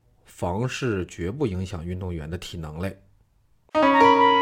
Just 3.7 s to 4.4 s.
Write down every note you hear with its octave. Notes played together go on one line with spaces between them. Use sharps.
D#4
C#4 B5
A#5
A#4 B5
B5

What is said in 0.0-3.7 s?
房事绝不影响运动员的体能嘞。